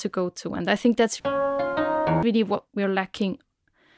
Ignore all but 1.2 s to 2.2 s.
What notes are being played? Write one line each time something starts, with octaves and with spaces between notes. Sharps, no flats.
C#4
F4
D#4
E2